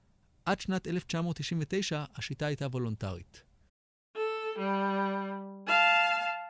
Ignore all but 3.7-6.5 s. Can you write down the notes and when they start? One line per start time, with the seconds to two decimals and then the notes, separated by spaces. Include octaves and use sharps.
4.16 A4
4.58 G3
5.67 F5 A5